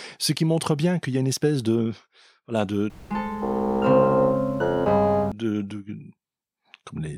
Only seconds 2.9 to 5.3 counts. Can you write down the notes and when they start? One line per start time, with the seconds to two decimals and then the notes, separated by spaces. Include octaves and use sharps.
3.10 G#3 A4
3.42 C2
3.82 C#3 C4 F6
4.60 F2 F#6
4.86 G2 G3 G#3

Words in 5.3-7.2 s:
de, de comme les...